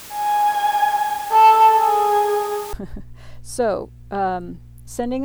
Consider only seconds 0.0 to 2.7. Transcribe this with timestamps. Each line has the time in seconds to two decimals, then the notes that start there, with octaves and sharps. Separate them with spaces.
0.15 G#5
1.32 A4
1.76 G#4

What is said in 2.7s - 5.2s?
so um, sending